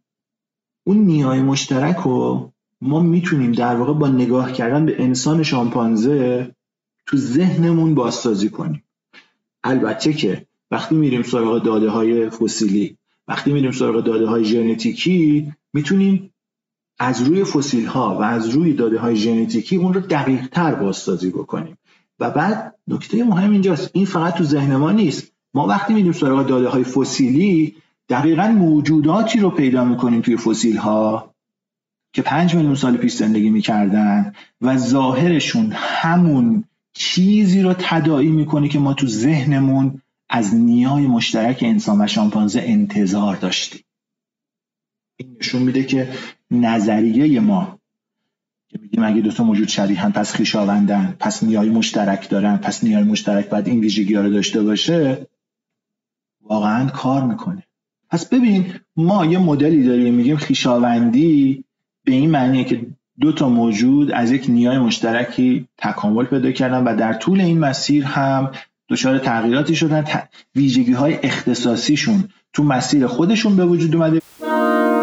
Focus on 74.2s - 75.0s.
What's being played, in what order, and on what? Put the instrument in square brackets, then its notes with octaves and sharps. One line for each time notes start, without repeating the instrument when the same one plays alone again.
[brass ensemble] A#3 D4 F4 A#4 [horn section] D#4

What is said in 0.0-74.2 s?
اون نیای مشترک رو ما می‌تونیم در واقع با نگاه کردن به انسان شامپانزه تو ذهنمون بازسازی کنیم. البته که وقتی میریم سراغ داده های فسیلی وقتی میریم سراغ داده های ژنتیکی می‌تونیم از روی فسیل ها و از روی داده های ژنتیکی اون رو دقیق تر بازسازی بکنیم. و بعد نکته مهم اینجاست این فقط تو ذهن ما نیست. ما وقتی میریم سراغ داده های فسیلی دقیقا موجوداتی رو پیدا می‌کنیم توی فسیل ها که پنج میلیون سال پیش زندگی می‌کردن و ظاهرشون همون چیزی رو تداعی می‌کنه که ما تو ذهنمون از نیای مشترک انسان و شامپانزه انتظار داشتیم. این نشون میده که نظریه ما. که میگیم اگه دوتا موجود شبیهن پس خیشاوندن پس نیای مشترک دارن پس نیای مشترک باید این ویژگی رو داشته باشه واقعا کار می‌کنه. پس ببین ما یه مدلی داریم میگیم خیشاوندی به این معنیه که دو تا موجود از یک نیای مشترکی تکامل پیدا کردن و در طول این مسیر هم دچار تغییراتی شدن. ویژگی های اختصاصیشون تو مسیر خودشون به وجود اومده.